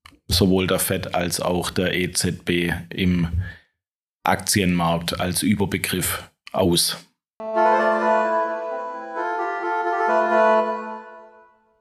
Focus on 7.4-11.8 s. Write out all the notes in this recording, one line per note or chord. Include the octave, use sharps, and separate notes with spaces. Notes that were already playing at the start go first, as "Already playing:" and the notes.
Already playing: A3
F4 A4
B4
C5
A3 D5
A3 B4
E4
A3
C4
E4
F4 A4
F4 G4
F4 A4
F4 A4
G4
A4
A3 B4
A3 B4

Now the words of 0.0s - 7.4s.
sowohl der FED als auch der EZB im Aktienmarkt als Überbegriff aus?